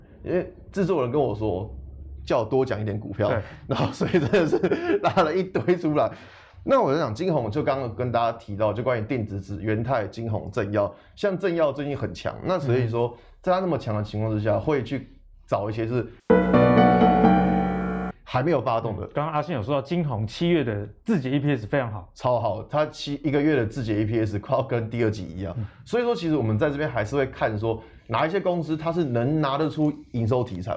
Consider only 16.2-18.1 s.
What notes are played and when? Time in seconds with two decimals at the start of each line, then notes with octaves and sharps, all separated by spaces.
16.30 B1 B4
16.53 B2 D5
16.77 B1 F#5
17.01 B1 F#5
17.24 B1 G5